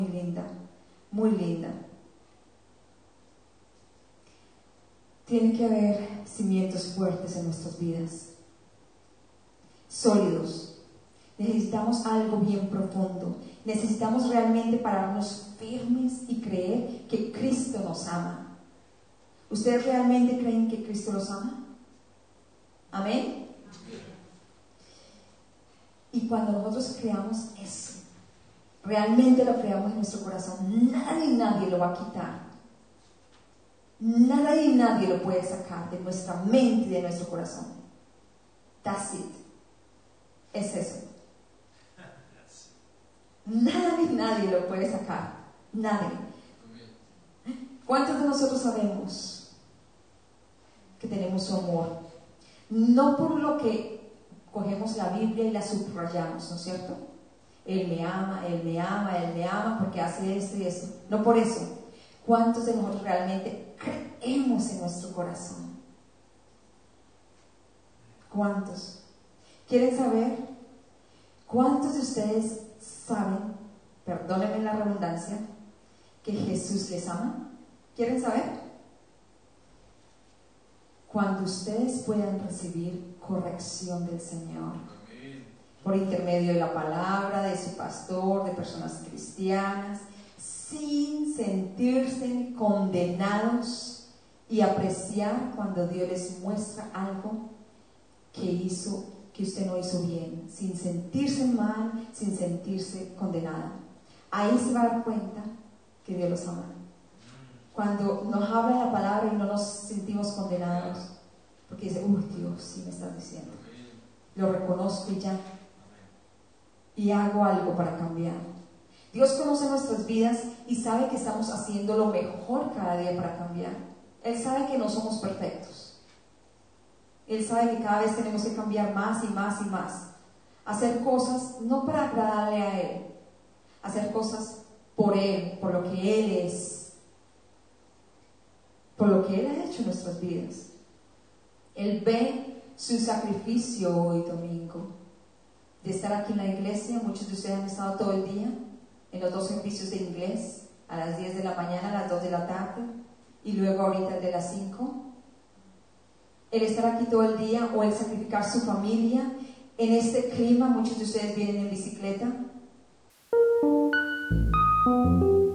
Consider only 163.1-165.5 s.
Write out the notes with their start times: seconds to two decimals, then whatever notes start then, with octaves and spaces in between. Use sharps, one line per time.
163.33 A#4
163.63 D4
163.93 F#6
164.31 A1
164.54 D#6
164.86 B3
165.04 F2
165.21 G4